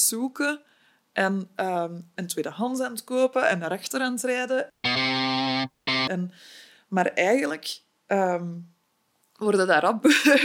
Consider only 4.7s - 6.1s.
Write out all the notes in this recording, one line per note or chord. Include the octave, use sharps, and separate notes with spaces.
B2
C3
C3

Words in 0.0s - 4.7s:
zoeken en ehm een tweedehands aan het kopen en naar achter aan het rijden.